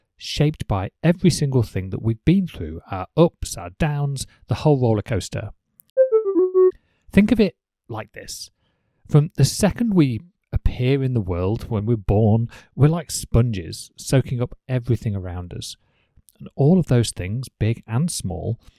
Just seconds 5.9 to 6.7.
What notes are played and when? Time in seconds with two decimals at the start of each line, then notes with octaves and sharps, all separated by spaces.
5.97 C5
6.11 A4
6.25 G4
6.35 E4
6.39 F#4
6.54 F#4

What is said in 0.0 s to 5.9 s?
shaped by every single thing that we've been through our ups, our downs, the whole roller coaster.